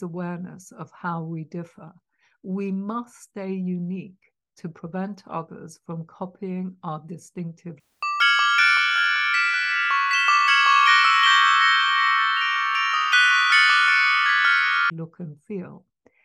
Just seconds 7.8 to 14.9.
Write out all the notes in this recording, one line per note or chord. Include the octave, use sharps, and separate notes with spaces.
D6
F6 G#6 C#7 F#7
D6
F#6 A6 D7
D6
F6 G#6
F#6
B6 E7
F#6
B6 D7 F7
C#6
F#6 B6 E7 G7
D6
F6 G#6 C#7 F#7
C#6
F#6 A#6 D7 G7
E6
G6 B6 D7 G7
G6
A#6 C#7
G#6
B6 D7
A6
D7 F7
F6
A6 D7 F7
D#6
F#6 B6 D#7 G7
C#6
F6 A6 C#7 F#7
D6
F6 A6 D7
D#6
G#6 B6
F6
A#6 D7